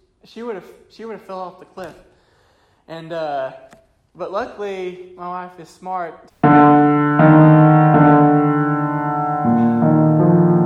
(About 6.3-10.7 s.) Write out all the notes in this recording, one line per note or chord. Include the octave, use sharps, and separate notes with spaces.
D3
D#3
D3
A#2
D#3
F3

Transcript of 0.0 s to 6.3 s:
she would have she would have fell off the cliff. And uh, but luckily my wife is smart.